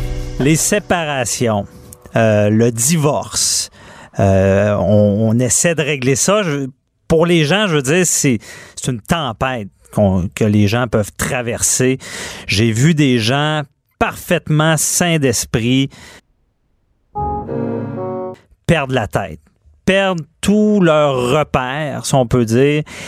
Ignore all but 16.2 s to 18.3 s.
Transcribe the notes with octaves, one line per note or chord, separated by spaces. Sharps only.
F#1 D2 G#4
C2 A2 C#3 A#3
F#3